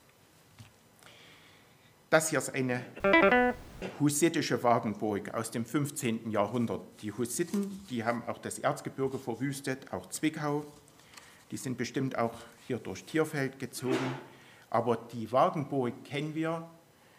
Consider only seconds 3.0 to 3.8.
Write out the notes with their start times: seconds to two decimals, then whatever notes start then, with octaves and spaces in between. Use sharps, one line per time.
3.04 G3
3.13 E4
3.22 G3
3.31 B3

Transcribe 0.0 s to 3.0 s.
Das hier ist eine